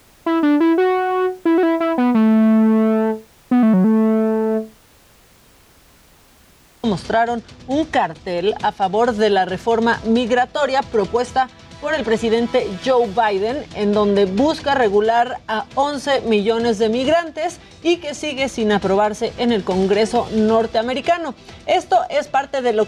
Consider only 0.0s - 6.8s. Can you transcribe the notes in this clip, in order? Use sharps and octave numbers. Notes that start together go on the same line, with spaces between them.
E4
D4
E4
F#4
E4
F#4
E4
E4
B3
A3
B3
A3
F#3
A3